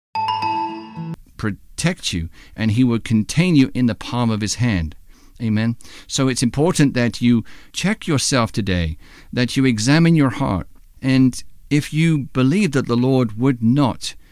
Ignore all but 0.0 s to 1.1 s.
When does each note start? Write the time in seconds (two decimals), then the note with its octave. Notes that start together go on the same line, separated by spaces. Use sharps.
0.15 G#2 A5
0.28 B5
0.42 E4 A5
0.69 A3
0.96 E3